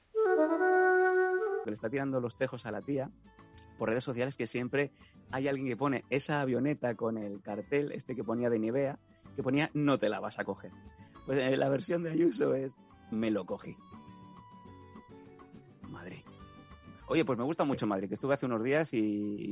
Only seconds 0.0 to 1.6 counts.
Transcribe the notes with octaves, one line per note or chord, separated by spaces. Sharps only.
A4
F#4
D#4
E4
F#4
A4
G4